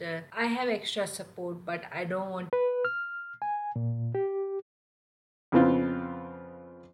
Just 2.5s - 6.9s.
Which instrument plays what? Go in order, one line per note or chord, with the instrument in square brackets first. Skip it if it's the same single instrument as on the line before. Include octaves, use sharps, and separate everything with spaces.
[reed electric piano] B4
F6
G#5
A#2
G4
[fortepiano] F2 C#3 B3 C4 F4